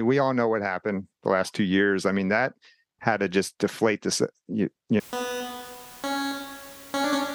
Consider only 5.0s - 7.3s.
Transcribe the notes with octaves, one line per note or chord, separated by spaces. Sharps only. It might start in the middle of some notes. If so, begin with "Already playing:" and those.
B3
C#4
C#4
D4
C#4